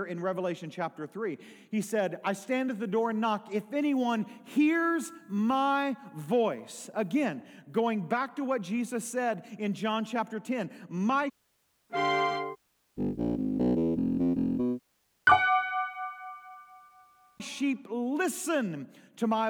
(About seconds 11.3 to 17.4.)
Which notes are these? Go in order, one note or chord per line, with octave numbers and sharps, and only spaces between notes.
D3 G4 F5 C6
G1
A#1
G#1
B1
E2
F1
F2
F1
B2
F#5 D6 F#6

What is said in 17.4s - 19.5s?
sheep listen to my